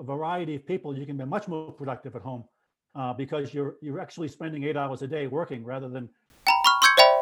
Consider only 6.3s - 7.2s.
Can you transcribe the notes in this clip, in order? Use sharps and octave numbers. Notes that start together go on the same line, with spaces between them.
G5 A#5 B5
B5 C#6 F6
C6 C#6 E6 G6 G#6 C#7
C5 D5 E5 G5 B5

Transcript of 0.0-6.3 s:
variety of people, you can be much more productive at home uh, because you're, you're actually spending eight hours a day working rather than